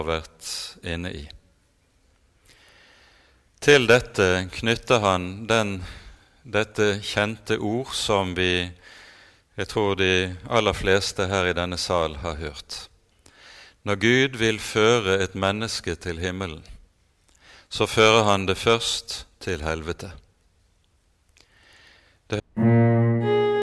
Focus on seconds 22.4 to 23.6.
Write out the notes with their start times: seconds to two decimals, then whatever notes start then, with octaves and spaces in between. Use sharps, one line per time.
22.59 A#2
23.23 G#4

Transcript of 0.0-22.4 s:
vært inne i. Til dette knytter han den, dette kjente ord som vi jeg tror de aller fleste her i denne sal har hørt. Når Gud vil føre et menneske til himmelen, så fører han det først til helvete. Det